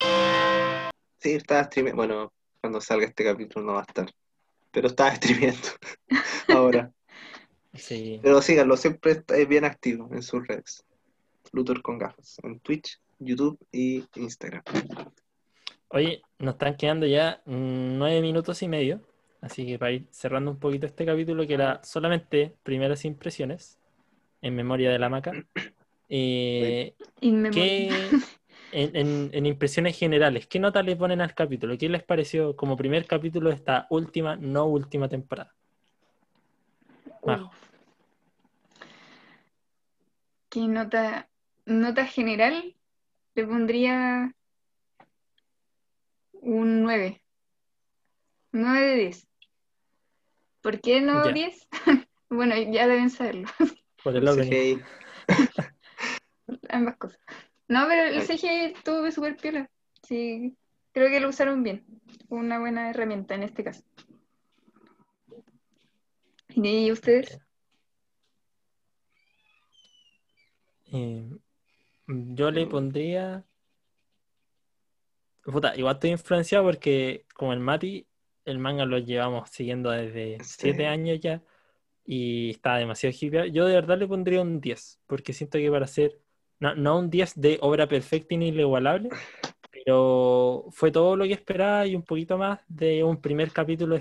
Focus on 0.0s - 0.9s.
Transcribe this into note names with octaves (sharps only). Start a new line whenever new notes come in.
E4 C5